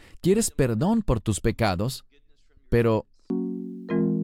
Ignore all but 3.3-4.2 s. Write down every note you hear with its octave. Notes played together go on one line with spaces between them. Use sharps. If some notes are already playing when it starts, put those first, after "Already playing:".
Already playing: F#3 A#3 C#4 F#4
E3 G#3 C4 F4 A#4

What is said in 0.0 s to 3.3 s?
¿Quieres perdón por tus pecados? Pero